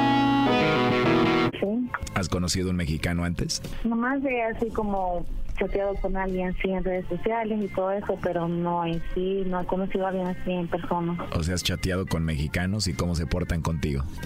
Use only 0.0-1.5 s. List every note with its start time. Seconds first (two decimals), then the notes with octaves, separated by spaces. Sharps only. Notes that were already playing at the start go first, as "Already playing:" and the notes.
Already playing: B2 A#3 C#4 E4
0.46 G#3 B3 D#4 F#4 B4
0.61 D#3
0.76 B2
0.90 B2
1.05 B2 E3 A#3 E4 B4
1.25 B2